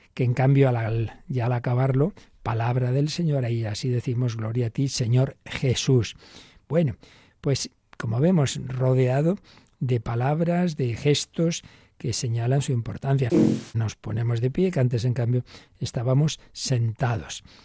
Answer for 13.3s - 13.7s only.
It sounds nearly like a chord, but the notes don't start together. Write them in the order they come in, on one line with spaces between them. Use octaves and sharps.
F3 D#3 A2 C3